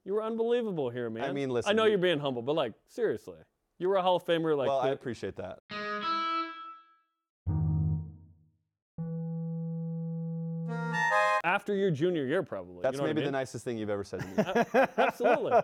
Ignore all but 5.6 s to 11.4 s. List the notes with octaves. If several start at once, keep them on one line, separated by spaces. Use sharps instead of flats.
G#3
E4
F2 G#2 D#3 A#3
E3
A#3
A5 A#5
C5 D#5 G#5